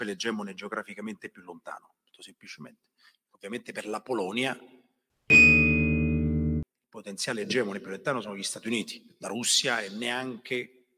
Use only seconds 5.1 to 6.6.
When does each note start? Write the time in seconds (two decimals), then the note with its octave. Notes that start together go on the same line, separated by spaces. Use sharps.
5.30 D#2 D3 D#7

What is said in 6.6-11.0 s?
potenziale egemone più lontano sono gli Stati Uniti, la Russia è neanche